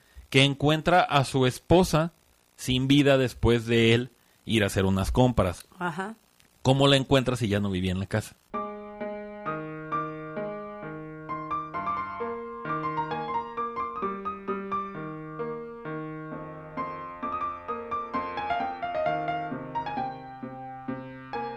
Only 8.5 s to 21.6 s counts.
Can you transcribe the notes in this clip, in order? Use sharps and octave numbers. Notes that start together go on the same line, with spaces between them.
G#3 D6
G#3
D#3 D#6
D#3 D6
G#3
D#3
D#3 C6
D6
G2 C6
D6
C6
A#3
D#3 D6
C6
A#5
A#3 G#5
C6
A#5
A#3 D6
C6
D6
D#6
G3 D6
D#6
G3 D#6
D6
D#3
A#3
D#3
F2
F2 C6
F2 D6
D#6
D6
A#3 D#6
D6
F2 C6
G#5
F5
F2 G5
F5
D#5
D#3 F5
F5
C3
A#5
G#5
C3 G5
C3
C3
A#3 G#5